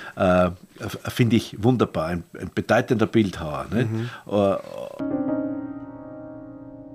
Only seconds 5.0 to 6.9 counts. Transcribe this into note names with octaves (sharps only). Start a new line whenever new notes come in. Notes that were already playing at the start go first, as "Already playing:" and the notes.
Already playing: C#4 D#4
C4 D4
C#4 D#4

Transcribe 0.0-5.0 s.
äh, finde ich wunderbar, ein, ein bedeutender Bildhauer. Nicht? Mhm. Äh,